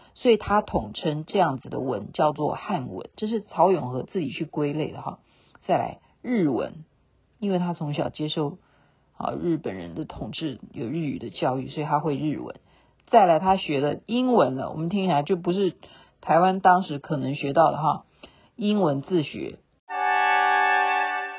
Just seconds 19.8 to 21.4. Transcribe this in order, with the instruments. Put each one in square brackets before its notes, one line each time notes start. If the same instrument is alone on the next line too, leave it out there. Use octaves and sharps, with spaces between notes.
[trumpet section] D4 G4 C#5 F#5 G#5 A5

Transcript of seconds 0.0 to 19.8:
所以他统称这样子的文叫做汉文，这是曹永和自己去归类的哈。再来日文，因为他从小接受啊日本人的统治，有日语的教育，所以他会日文。再来他学了英文了，我们听起来就不是台湾当时可能学到的哈。英文自学，